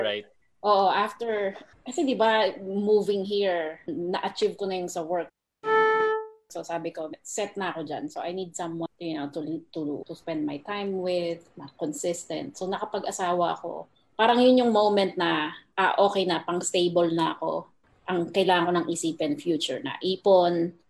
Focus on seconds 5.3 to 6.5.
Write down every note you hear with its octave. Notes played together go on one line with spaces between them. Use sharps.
A4